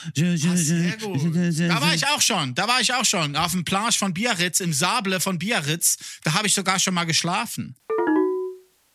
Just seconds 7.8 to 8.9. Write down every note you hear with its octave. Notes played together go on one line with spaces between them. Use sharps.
A4
F4
D#4
F#4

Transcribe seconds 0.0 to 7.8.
Je, je, Ah, sehr je, je, je, Da war ich auch schon. Da war ich auch schon. Auf dem Planche von Biarritz, im Sable von Biarritz. Da habe ich sogar schon mal geschlafen.